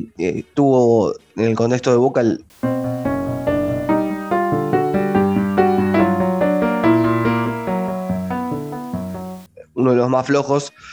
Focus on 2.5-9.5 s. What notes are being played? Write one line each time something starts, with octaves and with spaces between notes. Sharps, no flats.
B2 C4
B2
F#1 C#4
B2
F#1 D4
B2
G3 D#4
G3
G3 F4
D3
D3 F#4
G3
G2 G4
G2
G3 F#4
G2
E4
F#3 F4
F#3
F#3 D4
A#3
A#2 E4
A#2
A#3
A#3
F#3
F#3
F#2
B3
D3
B3
F#2
F#3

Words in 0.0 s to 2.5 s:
eh, tuvo en el contexto de Boca